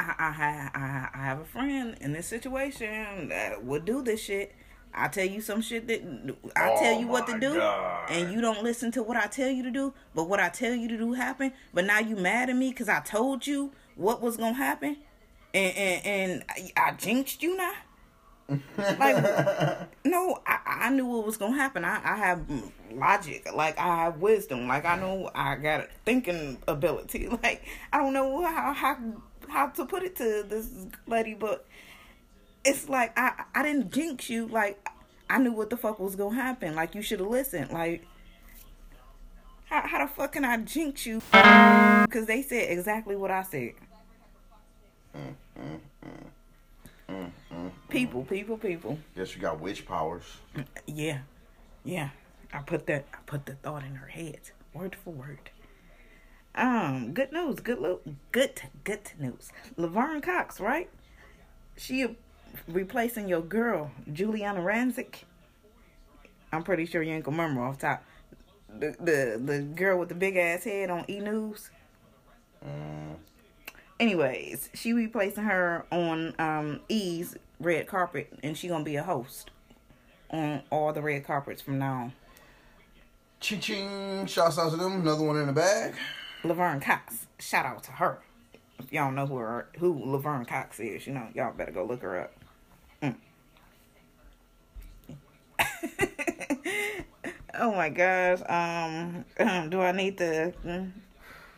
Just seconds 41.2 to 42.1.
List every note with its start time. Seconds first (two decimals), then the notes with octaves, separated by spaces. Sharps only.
41.34 G3 A3
41.44 G#3 A#3